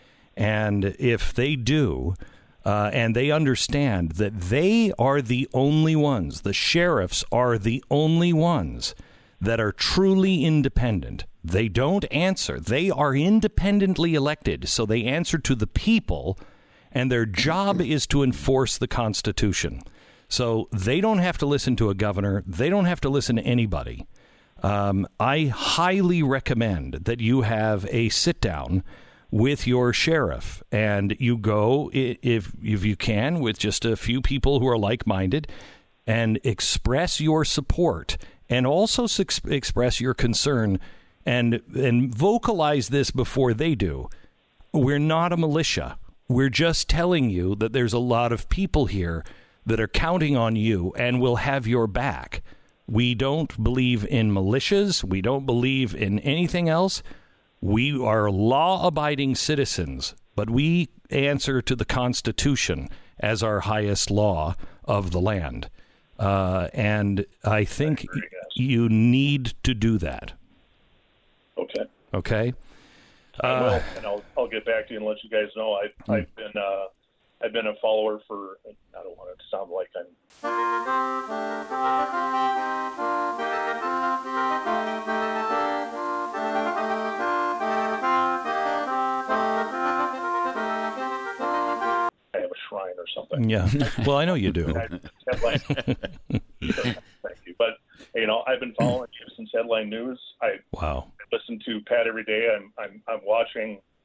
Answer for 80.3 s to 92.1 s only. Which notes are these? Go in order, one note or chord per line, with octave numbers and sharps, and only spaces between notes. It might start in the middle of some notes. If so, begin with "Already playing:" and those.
A#3 D4 F4 D5
A#4
A#4
C4 G4 C5
A3 D4 G4
A#4
C4 G4 A4
A#4
D4 D5
C4 F4 G4 F5
G4 G5
C4 D#4 G4
A#3 D4 F4
A#3 D#4 G4 G5
A4 A5
A#4 A#5
C4 F4 A4 A5
F4 F5
C4 G4
A#4
D#4 D#5
A3 D#4 F4 G4 F5
G4 G5
A3 D#4 G4 G5
A4 A5
A4 A5
A#3 D4 G4
A#3 D4 F4
A3 D4 G4 A4 A5
A4 A5
G4 G5
F4 F5
A3 D#4 G4 D#5
G4 G5
G4 G5
A#3 D4 F4
A3 D#4 G4 G5
A4 A5
G5
A4 A5
G4 G5
C4 F4 F5
A#3 D#4 G4 D#5
D4 D5
C4 G4
A3 C4 D#4 G4 C5
A#4
C4 F4
D4 D5
D4 D5
C4 C5
F4
A#4
A#4
C4 C5
A3 D#4 G4 A#4
A4
A4
C4 G4 C5
C4 C5
A#4
A#3 C4 D4 F4 C5
D#4 D#5
F4 F5
A#3 F4 G4 G5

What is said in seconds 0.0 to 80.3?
And if they do, uh, and they understand that they are the only ones, the sheriffs are the only ones that are truly independent. They don't answer. They are independently elected, so they answer to the people, and their job is to enforce the Constitution. So they don't have to listen to a governor, they don't have to listen to anybody. Um, I highly recommend that you have a sit down with your sheriff. And you go if if you can with just a few people who are like-minded and express your support and also s- express your concern and and vocalize this before they do. We're not a militia. We're just telling you that there's a lot of people here that are counting on you and will have your back. We don't believe in militias. We don't believe in anything else we are law abiding citizens, but we answer to the Constitution as our highest law of the land. Uh, and I think you need to do that. Okay. Okay? I Uh, will, and I'll I'll get back to you and let you guys know. I Hmm. I've been uh, I've been a follower for. I don't want it to sound like I'm